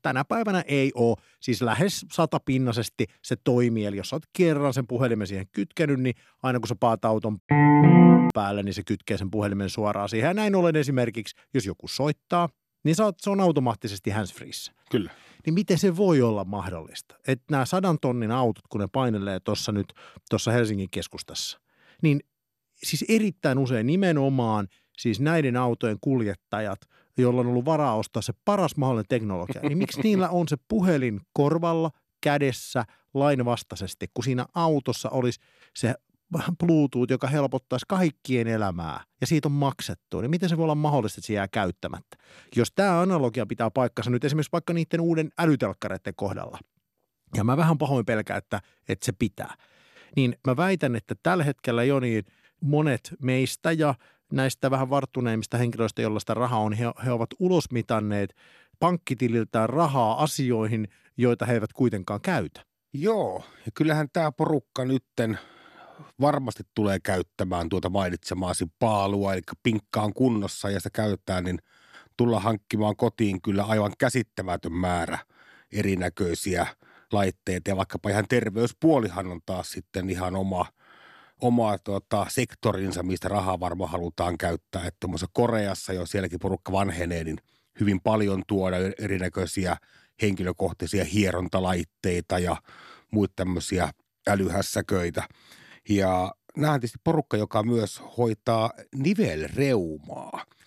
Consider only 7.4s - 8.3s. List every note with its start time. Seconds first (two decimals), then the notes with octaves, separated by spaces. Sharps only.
7.51 D3
7.84 F3 B3